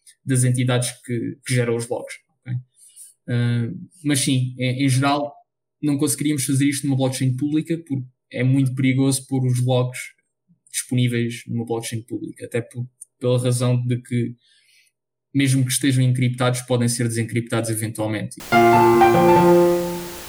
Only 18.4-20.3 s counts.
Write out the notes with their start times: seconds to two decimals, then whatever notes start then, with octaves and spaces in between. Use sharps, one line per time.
18.52 A#2 F5
18.73 A#2 A5
18.94 A#2
19.01 G5
19.14 F3
19.28 A5
19.36 F3